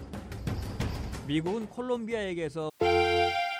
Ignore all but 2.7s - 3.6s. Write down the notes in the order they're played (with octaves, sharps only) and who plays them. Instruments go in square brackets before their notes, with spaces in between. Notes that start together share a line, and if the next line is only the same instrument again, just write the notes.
[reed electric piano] F2 F4 A4 [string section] F5 G5